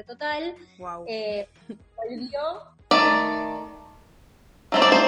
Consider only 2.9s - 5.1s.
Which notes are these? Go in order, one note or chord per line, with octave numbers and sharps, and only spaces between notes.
D#3 A3 D5
F#3 A3 C4 D#4
D5
C5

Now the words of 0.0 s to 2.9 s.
total, eh, volvió